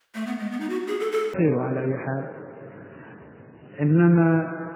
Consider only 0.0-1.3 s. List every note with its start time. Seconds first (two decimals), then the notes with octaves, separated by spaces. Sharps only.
0.15 A3
0.27 B3
0.39 G#3
0.51 B3
0.60 D#4
0.70 F#4
0.87 G#4
1.00 A4
1.12 A4